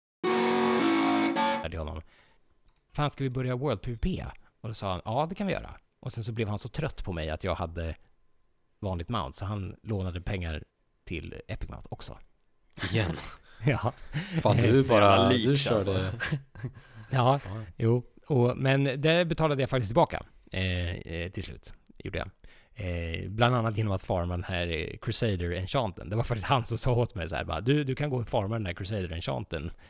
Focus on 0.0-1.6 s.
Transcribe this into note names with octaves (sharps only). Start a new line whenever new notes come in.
A#3 F#4
C#4 E4
C#5 A5